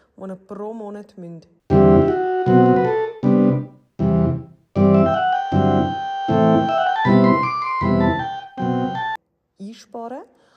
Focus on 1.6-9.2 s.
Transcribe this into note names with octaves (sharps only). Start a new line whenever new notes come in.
E2 D3 G3 C4 E4 G4
E4
F#4
B2 F#3 C4 F#4
F#4
B4
A4
C3 G3 B3 D4
E2 C3 E3 G3
G2 E3 G3 C4 D5
E5
G5
F#5
G5
G2 D3 F#3 C4 E4
A2 E3 A3 C4 E4
E5
F#5
G5
A5
B2 G3 C4 E4 B5
C6
D6
C6
E2 B2 G3 C4 E4 B5
A5
G5
B2 F#3 C4 G5
A5